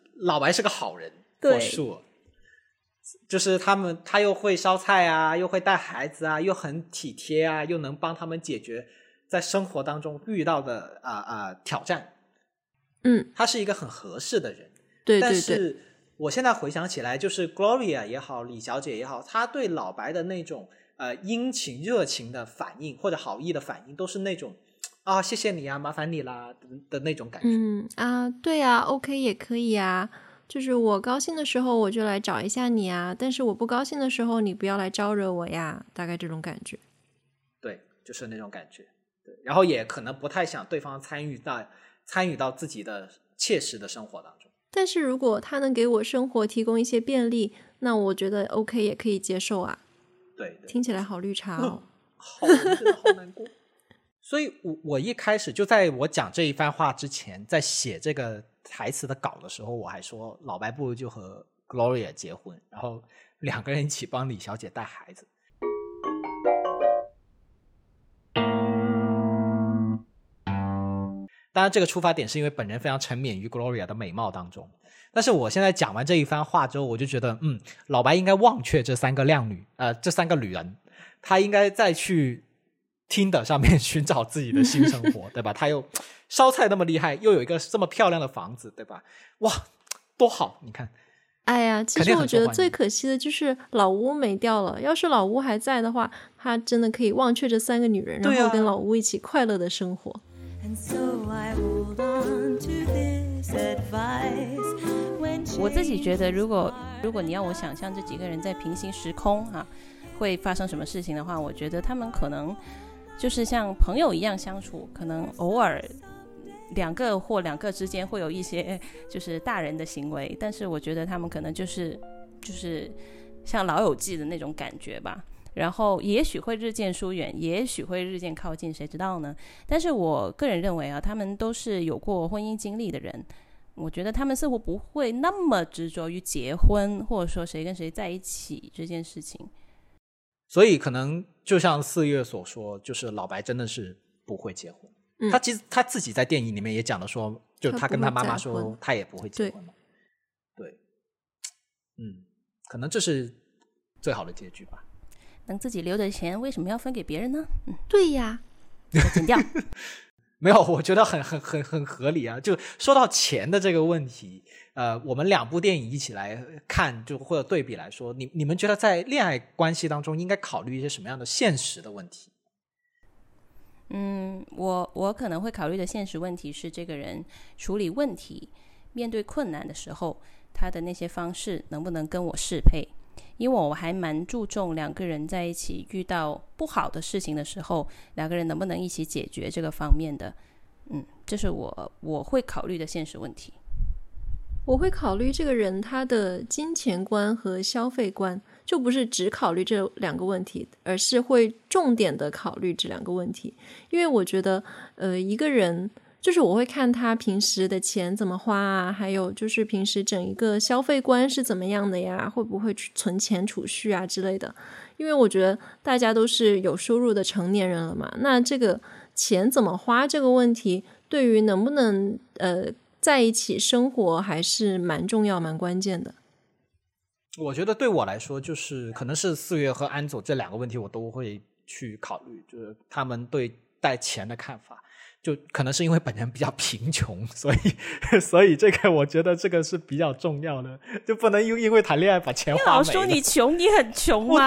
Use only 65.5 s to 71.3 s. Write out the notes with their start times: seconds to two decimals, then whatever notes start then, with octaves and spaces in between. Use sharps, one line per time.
65.62 F4 G#4
66.04 D#4 G4 C#6
66.24 G5 A#5
66.44 F#4 B4 D5 F5 F#5 G#5
66.65 C#5 C6 C#6
66.80 A4 C#5 D5 F5
68.37 A2 A#3
70.47 G2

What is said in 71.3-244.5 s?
当然，这个出发点是因为本人非常沉湎于 Gloria 的美貌当中。但是我现在讲完这一番话之后，我就觉得，嗯，老白应该忘却这三个靓女，呃，这三个女人，他应该再去听的上面 寻找自己的新生活，对吧？他又烧菜那么厉害，又有一个这么漂亮的房子，对吧？哇，多好！你看，哎呀，其实我觉得最可惜的就是老吴没掉了。要是老吴还在的话，他真的可以忘却这三个女人，啊然后跟老吴一起快乐的生活。我自己觉得，如果如果你要我想象这几个人在平行时空啊会发生什么事情的话，我觉得他们可能就是像朋友一样相处，可能偶尔两个或两个之间会有一些就是大人的行为，但是我觉得他们可能就是就是像老友记的那种感觉吧。然后也许会日渐疏远，也许会日渐靠近，谁知道呢？但是我个人认为啊，他们都是有过婚姻经历的人，我觉得他们似乎不会那么执着于结婚，或者说谁跟谁在一起这件事情。所以可能就像四月所说，就是老白真的是不会结婚。嗯他其实他自己在电影里面也讲了说，就他他跟他妈妈说，他也不会结婚嘛。对，嗯，可能这是最好的结局吧。能自己留的钱，为什么要分给别人呢？嗯，对呀，我剪掉。没有，我觉得很很很很合理啊。就说到钱的这个问题，呃，我们两部电影一起来看，就或者对比来说，你你们觉得在恋爱关系当中应该考虑一些什么样的现实的问题？嗯，我我可能会考虑的现实问题是，这个人处理问题、面对困难的时候，他的那些方式能不能跟我适配？因为我还蛮注重两个人在一起遇到不好的事情的时候，两个人能不能一起解决这个方面的。嗯，这是我我会考虑的现实问题。我会考虑这个人他的金钱观和消费观，就不是只考虑这两个问题，而是会重点的考虑这两个问题。因为我觉得，呃，一个人就是我会看他平时的钱怎么花啊，还有就是平时整一个消费观是怎么样的呀，会不会存钱储蓄啊之类的。因为我觉得大家都是有收入的成年人了嘛，那这个钱怎么花这个问题，对于能不能呃在一起生活还是蛮重要、蛮关键的。我觉得对我来说，就是可能是四月和安佐这两个问题，我都会去考虑，就是他们对待钱的看法。就可能是因为本人比较贫穷，所以所以这个我觉得这个是比较重要的，就不能因因为谈恋爱把钱花老没了。说你穷，你很穷吗？